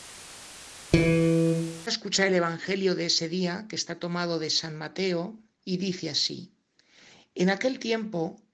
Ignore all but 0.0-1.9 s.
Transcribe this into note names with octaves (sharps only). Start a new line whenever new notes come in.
E3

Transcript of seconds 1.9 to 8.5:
a escuchar el Evangelio de ese día, que está tomado de San Mateo, y dice así. En aquel tiempo